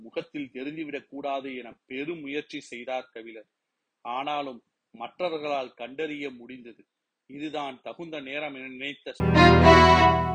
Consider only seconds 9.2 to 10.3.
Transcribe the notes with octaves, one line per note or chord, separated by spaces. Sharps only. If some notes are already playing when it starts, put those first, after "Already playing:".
Already playing: E2 B2 G3
D#4 F4
E4 F#4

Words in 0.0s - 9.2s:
முகத்தில் தெரிந்துவிடக் கூடாது என பெரும் முயற்சி செய்தார் கவிழர் ஆனாலும் மற்றவர்களால் கண்டறிய முடிந்தது. இதுதான் தகுந்த நேரம் என நினைத்த